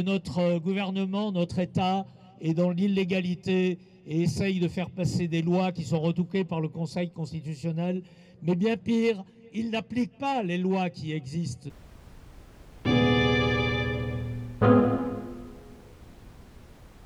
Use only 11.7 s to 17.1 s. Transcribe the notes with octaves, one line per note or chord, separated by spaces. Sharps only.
D#1 C3 B3 G#4 D5
A2 G#3 B3 C4 F4 G#4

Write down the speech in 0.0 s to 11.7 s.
notre gouvernement, notre État est dans l'illégalité et essaye de faire passer des lois qui sont retoquées par le Conseil constitutionnel. Mais bien pire, il n'applique pas les lois qui existent